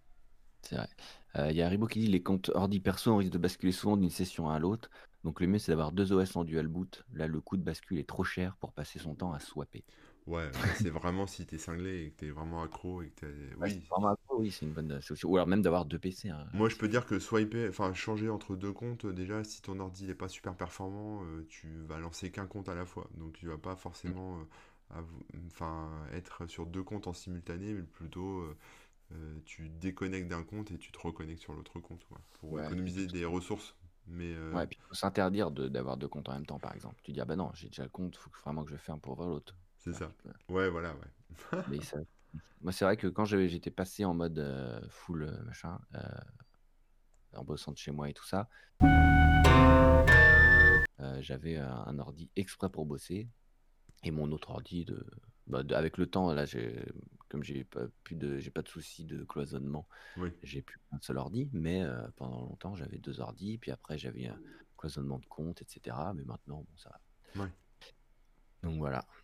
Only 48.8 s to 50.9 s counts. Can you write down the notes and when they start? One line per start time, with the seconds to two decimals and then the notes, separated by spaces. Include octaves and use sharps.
48.81 D1 D#2 C#4 F#5
49.44 C3 E3 C4
50.08 B2 D#3 A6